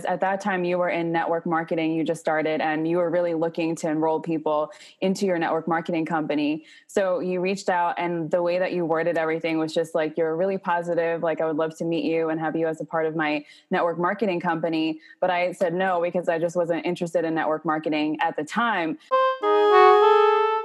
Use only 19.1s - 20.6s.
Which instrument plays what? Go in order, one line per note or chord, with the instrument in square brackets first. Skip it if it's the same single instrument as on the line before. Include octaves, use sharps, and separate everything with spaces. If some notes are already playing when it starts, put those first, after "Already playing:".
[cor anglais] C5
[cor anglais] D#4 [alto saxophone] G#4
[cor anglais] F#4
A4